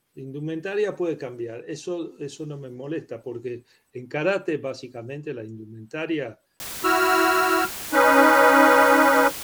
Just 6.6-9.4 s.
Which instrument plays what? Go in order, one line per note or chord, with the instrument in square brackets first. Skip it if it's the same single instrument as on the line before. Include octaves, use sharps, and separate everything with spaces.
[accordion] E4 F#4 E6 F6
C#4 D#4 B4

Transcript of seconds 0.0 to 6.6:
indumentaria puede cambiar, eso, eso no me molesta porque en karate básicamente la indumentaria